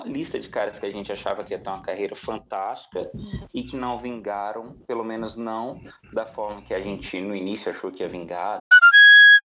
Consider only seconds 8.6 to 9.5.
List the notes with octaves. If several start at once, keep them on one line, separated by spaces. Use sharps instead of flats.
F#6
F6
G#6